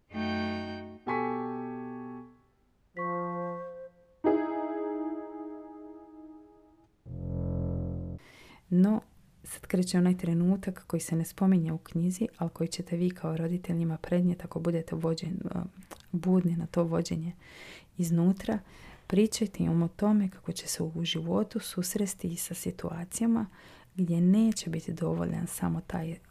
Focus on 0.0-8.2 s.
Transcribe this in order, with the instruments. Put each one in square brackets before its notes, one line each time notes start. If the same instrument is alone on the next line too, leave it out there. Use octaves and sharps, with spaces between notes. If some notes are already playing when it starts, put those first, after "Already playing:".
[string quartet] F#2 A3 D#4 F#4 G5 G6
[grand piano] B2 G4 A4 G#5 C#6 B6
[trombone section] F3 [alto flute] C5 [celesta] C#6 B6
[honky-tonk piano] D#4 E4 G#4
[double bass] F1